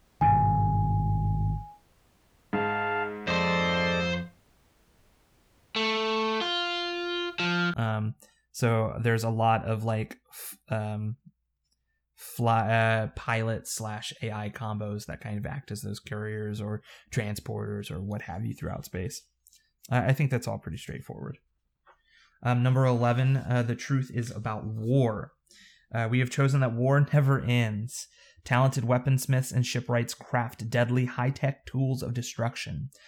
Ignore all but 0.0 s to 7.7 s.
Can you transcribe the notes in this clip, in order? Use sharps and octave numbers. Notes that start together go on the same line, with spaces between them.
G#1 G2 B2 G#5
G#2 F5 A5
F2 A4 C5 D5 D#5 C6
A3
F4
F3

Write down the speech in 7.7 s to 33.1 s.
Um, so there's a lot of like um, fly uh, pilot slash AI combos that kind of act as those couriers or transporters or what have you throughout space. I think that's all pretty straightforward. Um, number 11, uh, the truth is about war. Uh, we have chosen that war never ends. Talented weaponsmiths and shipwrights craft deadly high-tech tools of destruction.